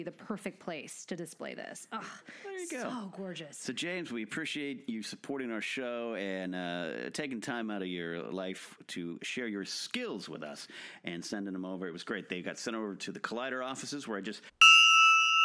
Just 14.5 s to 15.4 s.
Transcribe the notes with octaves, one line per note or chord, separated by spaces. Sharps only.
E6 E7 F7